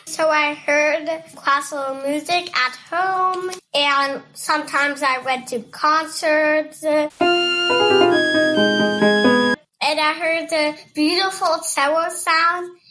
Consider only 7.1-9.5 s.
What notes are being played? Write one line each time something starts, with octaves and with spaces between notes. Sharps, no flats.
F4 F6
B4
G#4
G4
F4
D#4 G#6
D#4
G#3 G6
G#3
G#3 G#6
B3